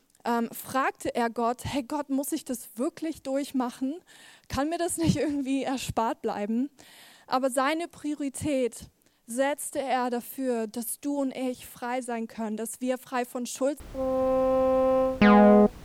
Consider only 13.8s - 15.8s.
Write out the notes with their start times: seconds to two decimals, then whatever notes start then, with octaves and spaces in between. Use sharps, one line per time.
13.96 C4
15.21 G#3 B3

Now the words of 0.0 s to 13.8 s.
ähm, fragte er Gott, hey Gott, muss ich das wirklich durchmachen? Kann mir das nicht irgendwie erspart bleiben? Aber seine Priorität setzte er dafür, dass du und ich frei sein können, dass wir frei von Schuld